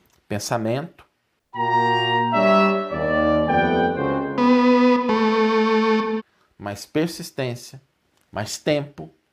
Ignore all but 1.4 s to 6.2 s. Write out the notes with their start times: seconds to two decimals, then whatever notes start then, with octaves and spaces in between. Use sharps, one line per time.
1.56 A#2 A#3 F#4 G5 A#5
2.33 G3 D4 C#5 E5
2.92 D#2 D5
3.47 F2 G3 A3 B3 F#5 G5
3.96 C#2 F#4 C5
4.38 B3
5.09 A3